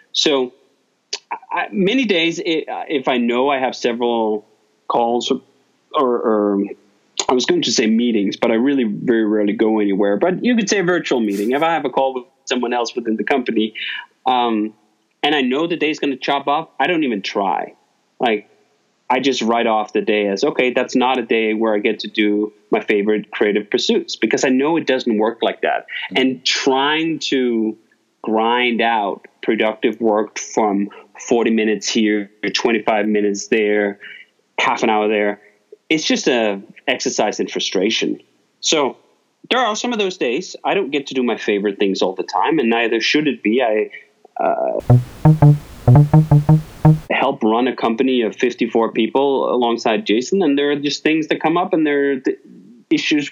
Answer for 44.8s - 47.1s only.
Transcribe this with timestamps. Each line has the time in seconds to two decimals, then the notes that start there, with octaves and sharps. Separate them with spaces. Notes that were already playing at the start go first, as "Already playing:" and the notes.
44.90 B2
45.25 D#3
45.42 D3
45.88 B2
45.95 D3
46.13 D#3
46.31 D3
46.49 D#3
46.85 D#3